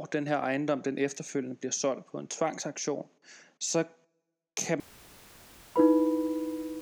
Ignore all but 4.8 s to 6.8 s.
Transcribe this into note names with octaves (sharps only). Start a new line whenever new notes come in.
D#4 E4 B4 B5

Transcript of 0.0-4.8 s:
den her ejendom den efterfølgende bliver solgt på en tvangsaktion, så kan